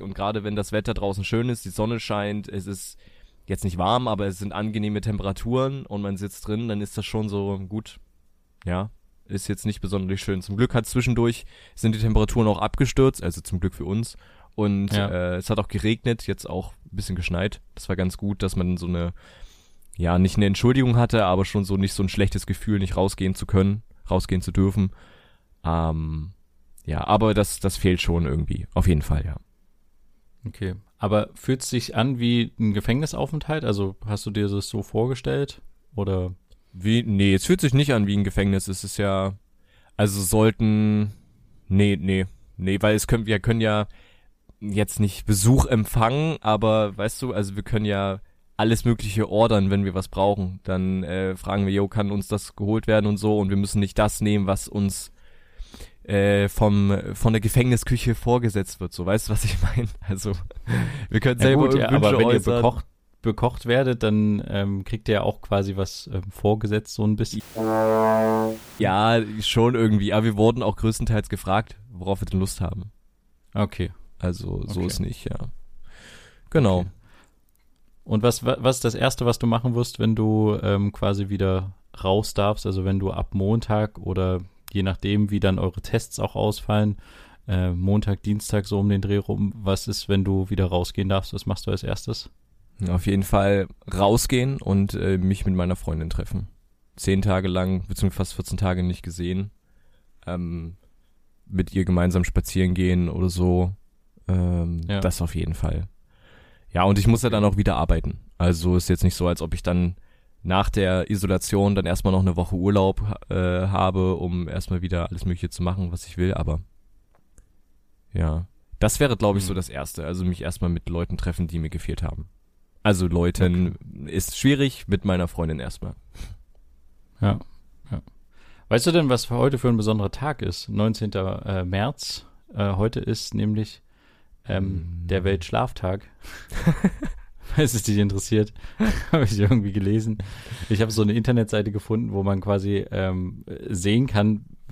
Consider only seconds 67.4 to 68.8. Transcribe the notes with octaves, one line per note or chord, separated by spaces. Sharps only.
A2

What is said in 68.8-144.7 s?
Ja, schon irgendwie. Aber wir wurden auch größtenteils gefragt, worauf wir denn Lust haben. Okay. Also so okay. ist nicht, ja. Genau. Okay. Und was, was ist das Erste, was du machen wirst, wenn du ähm, quasi wieder raus darfst? Also wenn du ab Montag oder je nachdem, wie dann eure Tests auch ausfallen, äh, Montag, Dienstag so um den Dreh rum, was ist, wenn du wieder rausgehen darfst? Was machst du als erstes? Auf jeden Fall rausgehen und äh, mich mit meiner Freundin treffen. Zehn Tage lang, beziehungsweise fast 14 Tage nicht gesehen. Ähm, mit ihr gemeinsam spazieren gehen oder so. Ähm, ja. Das auf jeden Fall. Ja, und ich muss ja dann auch wieder arbeiten. Also ist jetzt nicht so, als ob ich dann nach der Isolation dann erstmal noch eine Woche Urlaub äh, habe, um erstmal wieder alles Mögliche zu machen, was ich will, aber ja. Das wäre, glaube ich, so mhm. das Erste. Also mich erstmal mit Leuten treffen, die mir gefehlt haben. Also Leuten okay. ist schwierig, mit meiner Freundin erstmal. Ja, ja. Weißt du denn, was heute für ein besonderer Tag ist? 19. Äh, März. Äh, heute ist nämlich ähm, mm. der Weltschlaftag. Falls es dich interessiert, habe ich irgendwie gelesen. Ich habe so eine Internetseite gefunden, wo man quasi ähm, sehen kann,